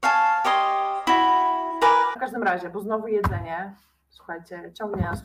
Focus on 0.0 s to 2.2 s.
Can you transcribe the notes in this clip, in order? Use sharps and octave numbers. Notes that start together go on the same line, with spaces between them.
C#5 F5 G#5 A5
G4 C#5 D#5 C6
E4 F#4
A#4 B4 G#5 D6